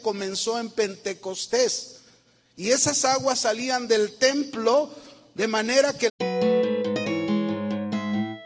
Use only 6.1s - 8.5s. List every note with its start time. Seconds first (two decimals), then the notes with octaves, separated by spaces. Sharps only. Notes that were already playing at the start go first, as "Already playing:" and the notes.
6.20 F#3 B4
6.41 A3
6.63 G#2
6.84 G#2
6.96 D#5
7.06 E3 C#5
7.28 G#3
7.49 G#2
7.71 G#2
7.92 G#3 E5
8.13 A2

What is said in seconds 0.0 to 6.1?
comenzó en Pentecostés. Y esas aguas salían del templo de manera que